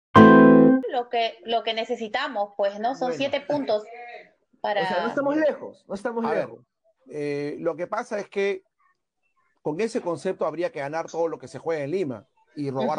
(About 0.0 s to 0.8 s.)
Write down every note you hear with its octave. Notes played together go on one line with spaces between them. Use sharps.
E3 A3 C4 F#4 C5 C6